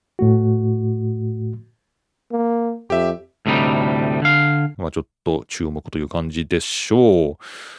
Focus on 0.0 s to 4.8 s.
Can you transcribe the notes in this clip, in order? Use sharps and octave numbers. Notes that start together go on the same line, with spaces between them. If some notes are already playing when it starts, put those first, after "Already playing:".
A2 A3 F#4
A#3
F2 G4 E5
D2 A2 C3 G3 D#4
D3 F5